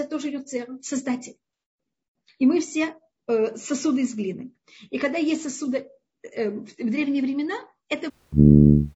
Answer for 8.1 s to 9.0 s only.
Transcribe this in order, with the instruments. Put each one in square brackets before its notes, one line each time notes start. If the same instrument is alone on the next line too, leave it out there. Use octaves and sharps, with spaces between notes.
[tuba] D2